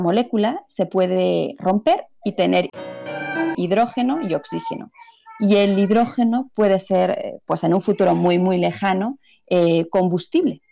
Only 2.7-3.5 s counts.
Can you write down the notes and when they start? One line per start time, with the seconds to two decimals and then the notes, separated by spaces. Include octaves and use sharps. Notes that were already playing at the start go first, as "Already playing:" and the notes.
2.73 B2 F#3 D#4
3.06 D3 A#3 G5
3.20 D4
3.35 E4 A#5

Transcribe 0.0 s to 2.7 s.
molécula se puede romper y tener